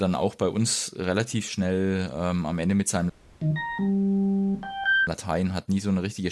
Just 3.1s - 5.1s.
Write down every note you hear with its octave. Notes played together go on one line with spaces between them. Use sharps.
D#3
A#5
G3
G5
G6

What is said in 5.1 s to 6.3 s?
Latein, hat nie so eine richtige